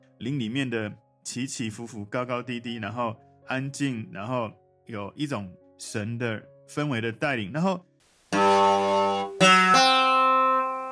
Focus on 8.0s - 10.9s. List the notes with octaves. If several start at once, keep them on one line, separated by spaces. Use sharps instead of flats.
G2
F#3
C4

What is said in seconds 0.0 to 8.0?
林里面的起起伏伏、高高低低，然后安静，然后有一种神的氛围的带领，然后